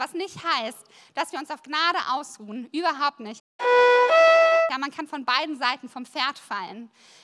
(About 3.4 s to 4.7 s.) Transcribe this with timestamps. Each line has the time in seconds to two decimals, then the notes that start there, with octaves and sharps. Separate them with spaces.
3.64 B4
4.12 E5